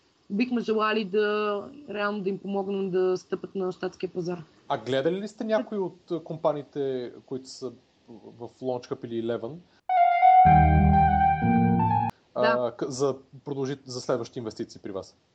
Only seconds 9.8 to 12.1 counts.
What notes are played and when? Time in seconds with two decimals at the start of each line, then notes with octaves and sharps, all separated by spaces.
9.89 F#5
9.97 F5
10.11 F5
10.22 F#5
10.45 D#2 D#3 G3 G5
10.93 G5
11.08 F#5
11.20 G5
11.42 A2 F3 A#3
11.79 A5
11.90 G#5